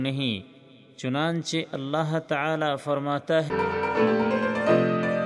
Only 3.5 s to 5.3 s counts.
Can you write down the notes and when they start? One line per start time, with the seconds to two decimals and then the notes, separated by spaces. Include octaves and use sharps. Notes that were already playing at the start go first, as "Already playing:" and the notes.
Already playing: F2 D3 G3 G4 A4
3.59 A#4
3.71 A4
3.83 A#4
3.95 A#2 A3 D4 A4
4.07 G4
4.19 A#4
4.31 C5
4.42 C5
4.55 D5
4.66 C3 F3 A3 D4 D#5
5.03 D5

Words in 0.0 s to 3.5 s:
نہیں۔ چنانچہ اللہ تعالی فرماتا